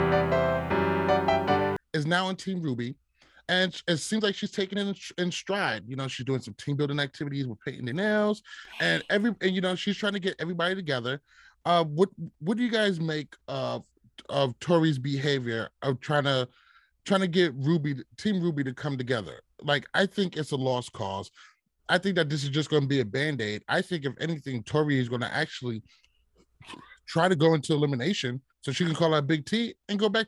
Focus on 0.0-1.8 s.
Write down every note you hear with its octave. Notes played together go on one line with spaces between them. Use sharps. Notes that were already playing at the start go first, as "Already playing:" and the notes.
Already playing: E2 C3 E3 G3
D5 F#5
C5 E5
F#2 E3 G3
D5 F#5
E5 G5
G2 D3 G3 D5 F#5
D5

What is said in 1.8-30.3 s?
is now in Team Ruby, and it seems like she's taking it in, in stride. You know, she's doing some team building activities with painting the nails, and every and you know she's trying to get everybody together. Uh, what what do you guys make of of Tori's behavior of trying to trying to get Ruby Team Ruby to come together? Like, I think it's a lost cause. I think that this is just going to be a band aid. I think if anything, Tori is going to actually try to go into elimination so she can call out Big T and go back